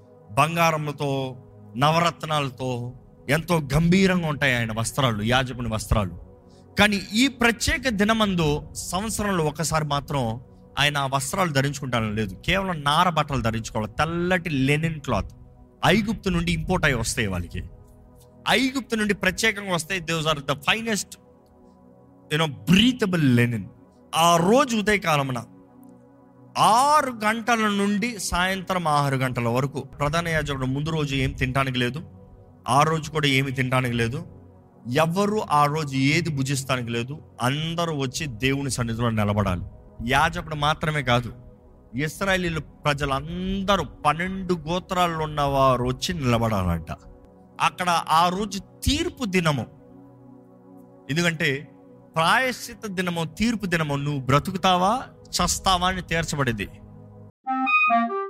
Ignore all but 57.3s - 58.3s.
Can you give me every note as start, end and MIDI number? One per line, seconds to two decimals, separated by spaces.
57.47 57.66 60
57.67 57.85 87
57.90 58.02 58
58.09 58.23 67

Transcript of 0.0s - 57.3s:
బంగారంతో నవరత్నాలతో ఎంతో గంభీరంగా ఉంటాయి ఆయన వస్త్రాలు యాజకుని వస్త్రాలు. కానీ ఈ ప్రత్యేక దినమందు సంవత్సరంలో ఒకసారి మాత్రం ఆయన ఆ వస్త్రాలు ధరించుకుంటాను లేదు. కేవలం నార బట్టలు ధరించుకోవాలి. తెల్లటి లెనిన్ క్లాత్. ఐగుప్తు నుండి ఇంపోర్ట్ అయి వస్తాయి వాళ్ళకి. ఐగుప్తు నుండి ప్రత్యేకంగా వస్తాయి. These are the finest you know breathable linen ఆ రోజు ఉదయకాలమున ఆరు గంటల నుండి సాయంత్రం ఆరు గంటల వరకు ప్రధాన యాజకుడు ముందు రోజు ఏం తినడానికి లేదు. ఆ రోజు కూడా ఏమి తినడానికి లేదు. ఎవ్వరు ఆ రోజు ఏది భుజిస్తానికి లేదు. అందరూ వచ్చి దేవుని సన్నిధిలో నిలబడాలి. యాజకుడు మాత్రమే కాదు ఇస్రాయలీలు ప్రజలందరూ పన్నెండు గోత్రాల్లో ఉన్న వారు వచ్చి నిలబడాలంట. అక్కడ ఆ రోజు తీర్పు దినము. ఎందుకంటే ప్రాయశ్చిత దినము తీర్పు దినము నువ్వు బ్రతుకుతావా చస్తావా అని తీర్చబడేది.